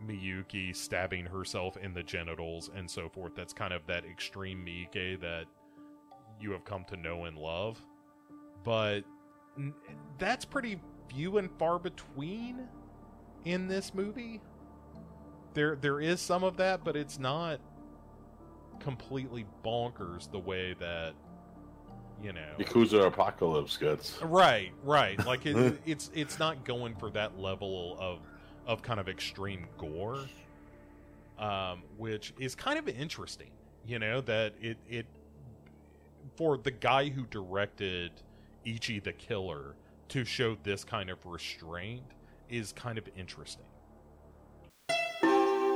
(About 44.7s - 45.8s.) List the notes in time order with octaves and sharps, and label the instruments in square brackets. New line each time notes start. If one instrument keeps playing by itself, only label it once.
[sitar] E5
[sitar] C4 [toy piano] E4 [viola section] G4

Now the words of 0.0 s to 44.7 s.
Miyuki stabbing herself in the genitals and so forth. That's kind of that extreme Miike that you have come to know and love. But that's pretty few and far between in this movie. There, there is some of that, but it's not completely bonkers the way that you know. Yakuza Apocalypse gets. Right, right. Like it, it's it's not going for that level of of kind of extreme gore, um, which is kind of interesting. You know that it it for the guy who directed Ichi the Killer to show this kind of restraint is kind of interesting.